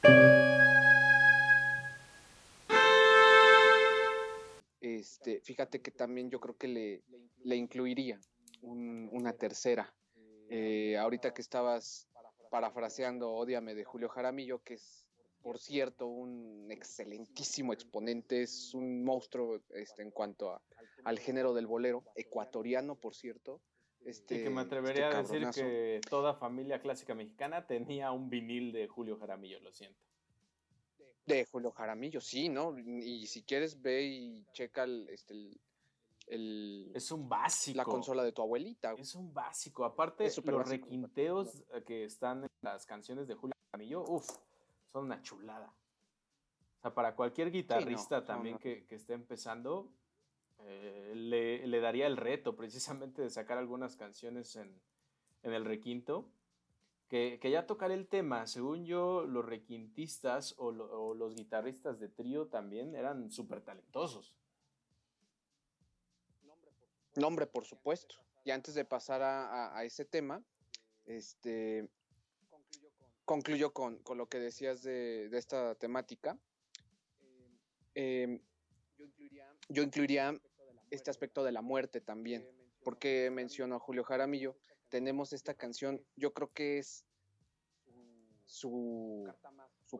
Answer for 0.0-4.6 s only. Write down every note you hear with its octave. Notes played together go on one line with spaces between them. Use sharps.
C3 C#5 D5 G#5
A4 C5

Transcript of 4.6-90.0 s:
Este, fíjate que también yo creo que le, le incluiría una tercera. Eh, ahorita que estabas parafraseando Odiame de Julio Jaramillo, que es por cierto, un excelentísimo exponente, es un monstruo este, en cuanto a, al género del bolero, ecuatoriano, por cierto. Este, y que me atrevería a decir que toda familia clásica mexicana tenía un vinil de Julio Jaramillo, lo siento. De Julio Jaramillo, sí, ¿no? Y si quieres, ve y checa el, este, el, es un básico. La consola de tu abuelita. Es un básico. Aparte, los requinteos que están en las canciones de Julio Jaramillo, uff, son una chulada. O sea, para cualquier guitarrista también Que, esté empezando, eh, le, daría el reto precisamente de sacar algunas canciones en, el requinto. Que, ya tocar el tema, según yo, los requintistas o, los guitarristas de trío también eran súper talentosos. Nombre, por supuesto. Y antes de pasar a, a ese tema, este, concluyo con, lo que decías de, esta temática. Em, yo incluiría este aspecto de la muerte también, porque menciono a Julio Jaramillo. Tenemos esta canción, yo creo que es su, su